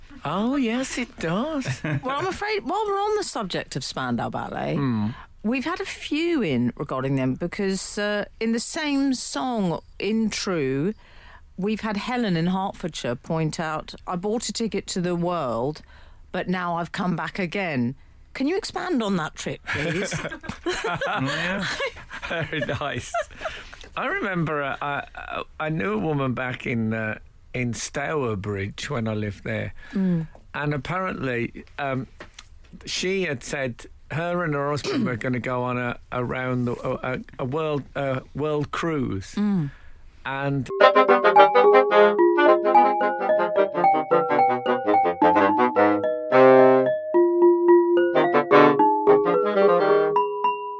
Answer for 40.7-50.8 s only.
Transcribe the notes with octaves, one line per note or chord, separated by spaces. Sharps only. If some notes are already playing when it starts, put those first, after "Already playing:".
Already playing: G4
G#3 C4 D5
G#3 C4
G3 B3 G4
F3 G#3
D#3 G3 G#5
G3 B3
G#4
G#3 C4
F3 G#3 G#4
F4
D4
G#3 C4 D#5
G#3 C4
B3 G#5
G#3 C4
G#3 C4 C5
G3 B3
D#5
F3 G#3
D#3 G3 D5
D3 F3
G5
C3 D#3
D3 F3 B4
B2 D3
G5
B2
B2 C5
G#2
G5
F2
F2 D#4
G#2
G2
D#4
B2
G#2 B4
D#5
C3 D#5
D#5
D#5
F4
F4
F4
C5
C3 D#3
F5
B2 D3
B2 D3 G#4
D#4
C3 D#3 G#4
D3 F3
B4
G#3
G3
G#4
F3
D#3 G3
G#4
B5
B5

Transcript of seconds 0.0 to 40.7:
Oh yes, it does. Well, I'm afraid while we're on the subject of Spandau Ballet, Hmm. we've had a few in regarding them because uh, in the same song, in True, we've had Helen in Hertfordshire point out, I bought a ticket to the world, but now I've come back again. Can you expand on that trip, please? yeah. Very nice. I remember uh, I I knew a woman back in uh, in Stourbridge when I lived there, and apparently um, she had said her and her husband were going to go on a around the a, a world uh, world cruise, and.